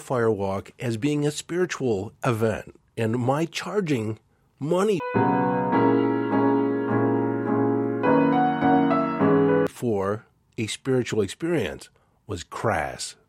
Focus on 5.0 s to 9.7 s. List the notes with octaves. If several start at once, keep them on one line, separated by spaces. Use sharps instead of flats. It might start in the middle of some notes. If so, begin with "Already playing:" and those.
Already playing: B4
C#2 B2 F#3
A#2 G#3 C#4 E4 A#4
A#2 G#3 C#4 E4
A#2 G#3 C#4 E4
A#2 G#3 C#4 E4
F#2 D#3 A#3 C#4 E4 B4
F#5
F#2 D#3 A#3 C#4 E4 F#5
E5
G#2 E3 G#3 C#4 E4
B4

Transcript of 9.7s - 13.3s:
for a spiritual experience was crass,